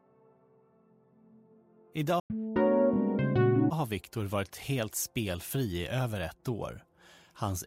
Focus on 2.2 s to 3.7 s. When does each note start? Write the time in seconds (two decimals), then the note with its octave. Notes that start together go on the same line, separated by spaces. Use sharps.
2.30 A3
2.56 A3 B3 D4 F#4 A#4 C#5
2.93 G3 G#3 C4
3.19 C#3 C5
3.35 A#2 F#4
3.55 C#4 D#4